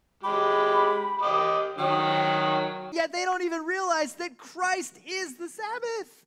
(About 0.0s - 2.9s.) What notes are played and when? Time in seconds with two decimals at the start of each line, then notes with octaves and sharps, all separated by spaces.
0.24 G#3 G4 B5
1.21 G4 D#5
1.78 D#3 F#3 G5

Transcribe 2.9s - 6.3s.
yet they don't even realize that Christ is the Sabbath.